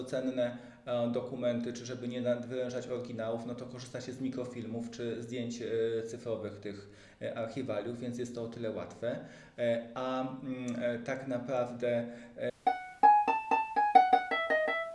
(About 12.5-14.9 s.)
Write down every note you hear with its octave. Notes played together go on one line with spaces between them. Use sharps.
F#5
G#5
A5
A5
G#5
F#5
F#5
E5
D#5
E5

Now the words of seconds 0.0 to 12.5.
cenne e, dokumenty, czy żeby nie nadwyrężać oryginałów, no to korzysta się z mikrofilmów czy zdjęć e, cyfrowych tych archiwaliów, więc jest to o tyle łatwe. A mm, tak naprawdę